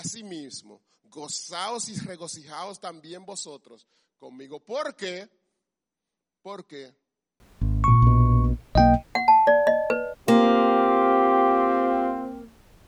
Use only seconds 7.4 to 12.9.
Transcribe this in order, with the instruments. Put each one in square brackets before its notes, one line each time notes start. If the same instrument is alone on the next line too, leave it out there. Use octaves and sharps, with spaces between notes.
[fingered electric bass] G#1
[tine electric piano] A#2 C#6
[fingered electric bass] A#1 B2
[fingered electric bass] B1 E3 A#3 [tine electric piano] D#5 G5
[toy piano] F#5
A5
D5
D#5
B4
[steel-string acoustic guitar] A#3 [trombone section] C4 [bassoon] F4 [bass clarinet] G4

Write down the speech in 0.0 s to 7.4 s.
así mismo, gozaos y regocijaos también vosotros conmigo. ¿Por qué? Porque